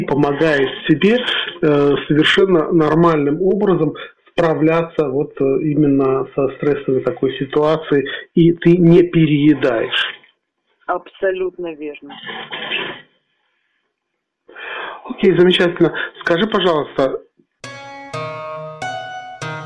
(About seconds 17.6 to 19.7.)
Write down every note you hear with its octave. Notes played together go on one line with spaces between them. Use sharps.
C#4
D#3
F#5
D#3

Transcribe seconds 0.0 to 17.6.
помогает тебе э, совершенно нормальным образом справляться вот э, именно со стрессовой такой ситуацией, и ты не переедаешь. Абсолютно верно. Окей, замечательно. Скажи, пожалуйста,